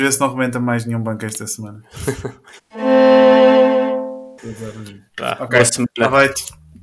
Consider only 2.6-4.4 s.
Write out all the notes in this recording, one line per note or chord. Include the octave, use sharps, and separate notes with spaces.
A3 C4